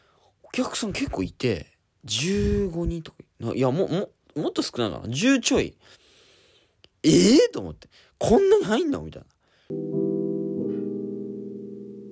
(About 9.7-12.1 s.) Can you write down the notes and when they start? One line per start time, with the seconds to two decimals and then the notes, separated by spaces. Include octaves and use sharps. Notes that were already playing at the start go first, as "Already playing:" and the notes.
Already playing: D#3 G3 B3 E4 G4
9.92 D#3 G3 B3 E4 G4
10.56 B2 G#3 D#4 G4 A#4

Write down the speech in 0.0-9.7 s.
お客さん結構いて、15人とか、いや、も、も、もっと少ないかな。10ちょい。ええー、と思って。こんなに入んの？みたいな。